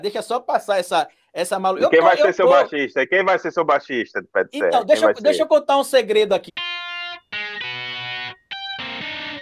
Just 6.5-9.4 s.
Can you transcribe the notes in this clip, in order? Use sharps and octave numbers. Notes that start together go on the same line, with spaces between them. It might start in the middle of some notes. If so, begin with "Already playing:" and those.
F4
G#3
F#4 B4
G5
A#3 C4
D4 D#4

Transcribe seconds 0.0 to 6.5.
Deixa só passar essa, essa maluca. Quem vai ser seu tô... baixista? Quem vai ser seu baixista de pé de serra? Então, deixa, eu, deixa eu contar um segredo aqui.